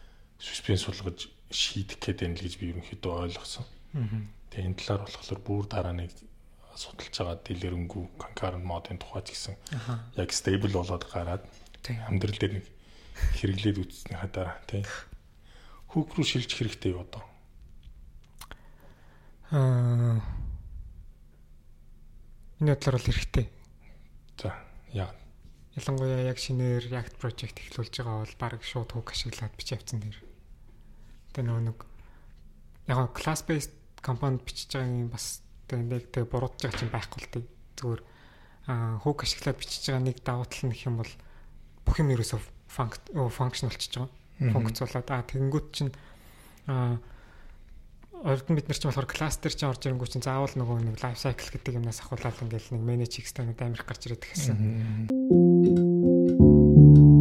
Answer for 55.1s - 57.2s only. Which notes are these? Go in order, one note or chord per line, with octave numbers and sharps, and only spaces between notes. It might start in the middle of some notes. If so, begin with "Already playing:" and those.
Already playing: C4
F3
F3
C4
D2
D3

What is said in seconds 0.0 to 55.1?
суспенс сулгаж шийдэх гээд байна л гэж би ерөнхийдөө ойлгосон. Тэгээ энэ талаар болохоор бүр дараа нэг судалж байгаа дэлгэрэнгүй concurrent модын тухай ч гэсэн яг stable болоод гараад амьдрал дээр нэг хэрэглээд үзснийхаа дараа тийм хүүк рүү шилжих хэрэгтэй юу одоо? Аа энэ бодлоор бол хэрэгтэй. За яг Ялангуяа яг шинээр React project эхлүүлж байгаа бол баг шууд hook ашиглаад бичиж авсан дэр. Тэгээ нөгөө нэг яг class based component бичиж байгаа юм бас тэгээ тэг буруудж байгаа чинь байхгүй л дээ. Зүгээр аа hook ашиглаад бичиж байгаа нэг давуу тал нь гэх юм бол бүх юм ерөөсөө function болчихж байгаа. Функц болоод аа тэгэнгүүт чинь аа орд бид нар ч болохоор кластер чинь орж ирэнгүү чинь заавал нөгөө нэг лайф сайкл гэдэг юмнаас ахуулаад ингээл нэг менеж хикстэнүүд амирх гарч ирээд гэсэн.